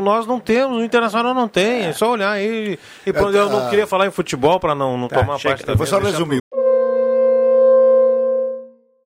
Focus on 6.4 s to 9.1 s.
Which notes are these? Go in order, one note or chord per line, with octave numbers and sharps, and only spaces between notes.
A#3 B4 C5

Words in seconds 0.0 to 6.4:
Nós não temos, o Internacional não tem. É, só olhar aí. E, pronto, eu não tá. queria falar em futebol para não, não Tá, tomar chega. parte Eu vou só resumir.